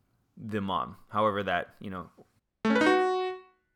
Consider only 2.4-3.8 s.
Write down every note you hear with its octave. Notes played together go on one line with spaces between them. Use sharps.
A3
C#4
B4
D#4
F#4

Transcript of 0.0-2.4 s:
the mom however that you know